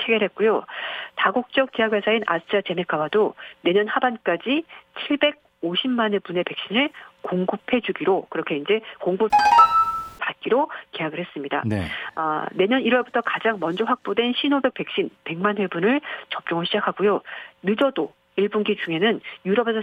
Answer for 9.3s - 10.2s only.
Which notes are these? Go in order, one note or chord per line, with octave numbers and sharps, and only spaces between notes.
G#5
G6
G#5
A#5
E6